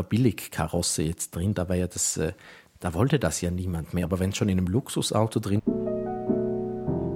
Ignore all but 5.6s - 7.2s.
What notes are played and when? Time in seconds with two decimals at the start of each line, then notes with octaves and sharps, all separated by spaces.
5.66 B2 F#3 A3
5.86 D#5
6.06 F#5
6.27 B2 F#3 A3
6.87 F2 C3 E3 G3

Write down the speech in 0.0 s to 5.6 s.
Billigkarosse jetzt drin, da wäre ja das, äh, da wollte das ja niemand mehr. Aber wenn es schon in einem Luxusauto drin